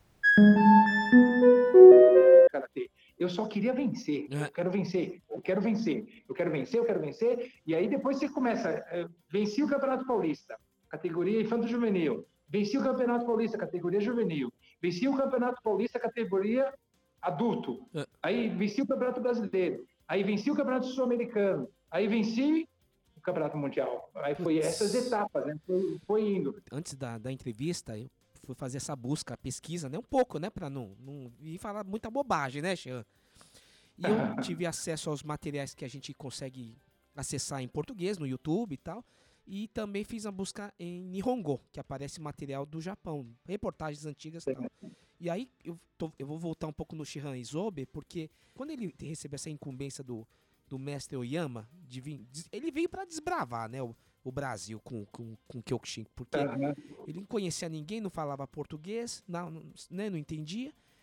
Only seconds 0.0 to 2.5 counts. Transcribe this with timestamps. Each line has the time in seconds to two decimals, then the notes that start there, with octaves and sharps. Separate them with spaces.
0.23 G#6
0.38 G#3
0.56 A5
0.86 A6
1.12 B3
1.41 B4
1.55 B4
1.74 F#4
1.92 D#5
2.15 C5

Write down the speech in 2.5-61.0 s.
karatê. Eu só queria vencer. Eu quero vencer. Eu quero vencer. Eu quero vencer. Eu quero vencer. E aí depois você começa. venci o Campeonato Paulista, categoria infanto juvenil. Venci o Campeonato Paulista, categoria juvenil. Venci o Campeonato Paulista, categoria adulto. Aí venci o Campeonato Brasileiro. Aí venci o Campeonato Sul-Americano. Aí venci o campeonato mundial. Aí foi Putz. essas etapas, né? Foi, foi indo. Antes da, da entrevista, eu fui fazer essa busca, pesquisa, né? Um pouco, né? Pra não, não vir falar muita bobagem, né, Xan? E eu tive acesso aos materiais que a gente consegue acessar em português, no YouTube e tal. E também fiz a busca em Nihongo, que aparece material do Japão, reportagens antigas e tal. E aí eu, tô- eu vou voltar um pouco no Shihan Isobe, porque quando ele recebeu essa incumbência do, do mestre Oyama, de vir, ele veio pra desbravar né, o, o Brasil com, com, com Kyokushin, porque Aham. ele não conhecia ninguém, não falava português, não, né, não entendia.